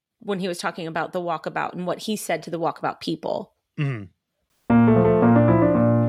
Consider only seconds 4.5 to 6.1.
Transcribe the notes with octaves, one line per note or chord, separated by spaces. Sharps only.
A#2 A#3
A3
F3
A3
A#2 A#3
D4
F3 E4
D4
A#2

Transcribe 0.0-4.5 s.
when he was talking about the walkabout and what he said to the walkabout people. Mm-hmm.